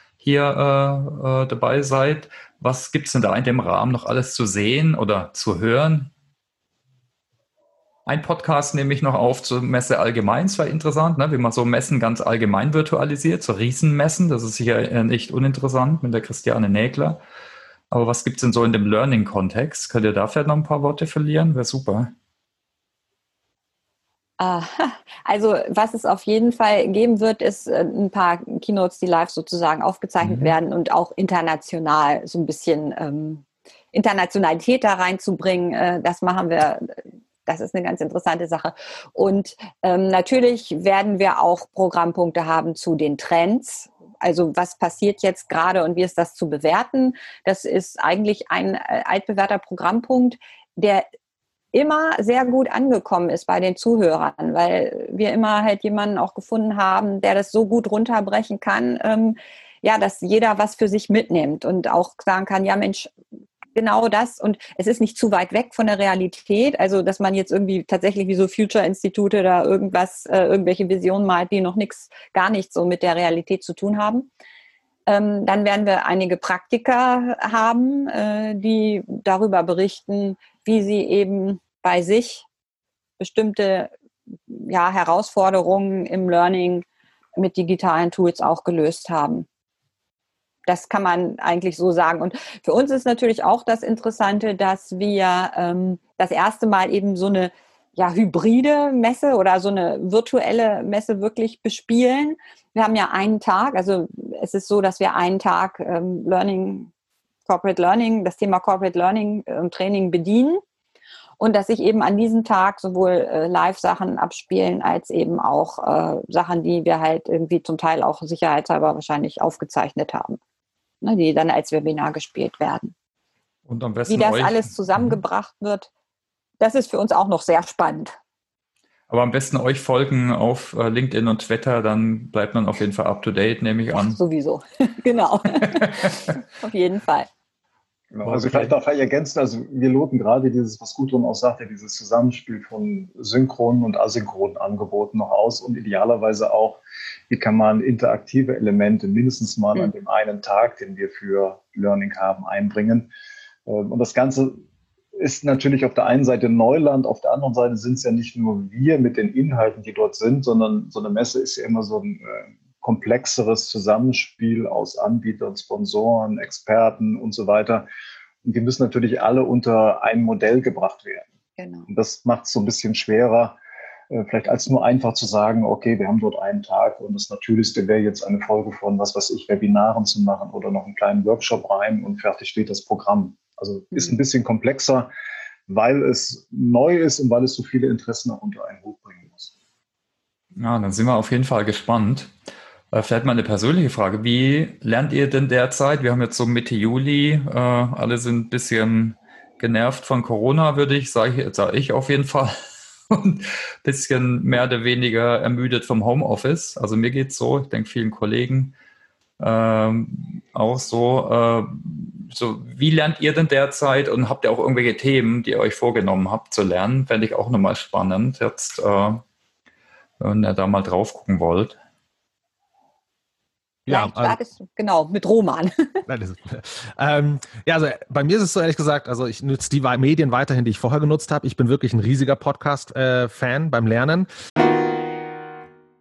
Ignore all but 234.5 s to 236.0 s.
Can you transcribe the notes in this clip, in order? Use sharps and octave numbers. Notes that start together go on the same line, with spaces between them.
D#3 A#3 B3 F4 F#4